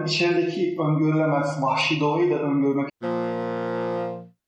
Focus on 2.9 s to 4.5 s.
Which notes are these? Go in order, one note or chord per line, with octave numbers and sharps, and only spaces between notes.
A#2 F3